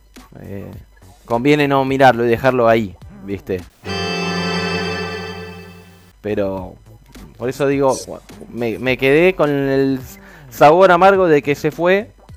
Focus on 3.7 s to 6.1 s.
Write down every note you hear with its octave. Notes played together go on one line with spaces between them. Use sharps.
F#2 F3 G4 A4 A5 G6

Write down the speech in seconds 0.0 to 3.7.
Eh, conviene no mirarlo y dejarlo ahí, ¿viste?